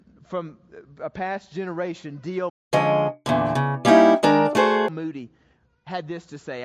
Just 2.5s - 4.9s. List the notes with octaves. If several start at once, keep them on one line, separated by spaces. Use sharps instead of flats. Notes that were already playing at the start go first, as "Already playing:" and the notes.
D3 F3 G#3 C#4 D#5
E2 A#2 D3
C#3
G3 A#3 C#4 D#4 E4 G4
D#3 G#3 D4 A#4
A3 F#4 G#4 C5